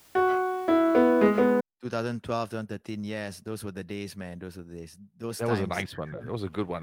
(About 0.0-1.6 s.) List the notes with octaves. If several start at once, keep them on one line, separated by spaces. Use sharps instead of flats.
F#4
E4
B3
G#3
B3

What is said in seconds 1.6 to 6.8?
2012, 2013. Yes, those were the days, man. Those were the days. Those That was a nice one. That was a good one.